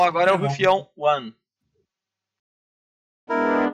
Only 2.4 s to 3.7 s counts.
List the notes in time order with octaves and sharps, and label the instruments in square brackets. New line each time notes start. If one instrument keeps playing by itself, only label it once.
[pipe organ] G#3 B3 D4 [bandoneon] E4 A#4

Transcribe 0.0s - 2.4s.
agora é o. Rufião One.